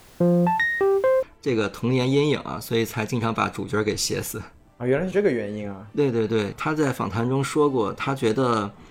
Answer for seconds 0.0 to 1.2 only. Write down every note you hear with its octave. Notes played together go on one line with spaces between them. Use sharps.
F3
A5
A#6
G4
C5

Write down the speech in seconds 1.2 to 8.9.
这个童年阴影啊，所以才经常把主角给写死。啊，原来是这个原因啊！对对对，他在访谈中说过，他觉得